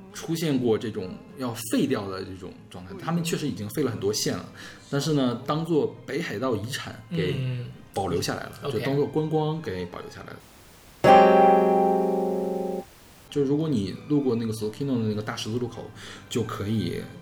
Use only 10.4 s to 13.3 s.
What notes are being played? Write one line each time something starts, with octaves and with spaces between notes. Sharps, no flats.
F#3 G#3 C4 G4